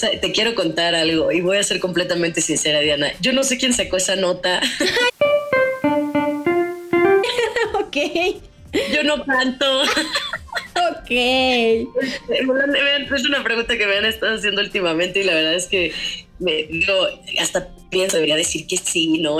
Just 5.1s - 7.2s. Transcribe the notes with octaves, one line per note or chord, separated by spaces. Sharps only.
D5
C5
D4
D4
F4
F4
G4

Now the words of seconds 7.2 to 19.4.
ok. Yo no canto. ok. Es una pregunta que me han estado haciendo últimamente y la verdad es que me digo, hasta pienso, debería decir que sí, ¿no?